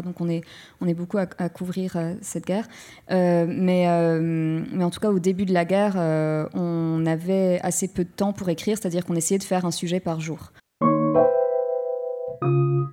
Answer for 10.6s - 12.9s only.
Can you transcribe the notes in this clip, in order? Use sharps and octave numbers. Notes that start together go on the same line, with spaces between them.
D#3 A#3 D#4 C#5 C6 C#6
B4 C5 E5 G5
C#3 F4 D#6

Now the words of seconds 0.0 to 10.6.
Donc on est on est beaucoup à, couvrir cette guerre. mais mais en tout cas, au début de la guerre, on avait assez peu de temps pour écrire, c'est-à-dire qu'on essayait de faire un sujet par jour.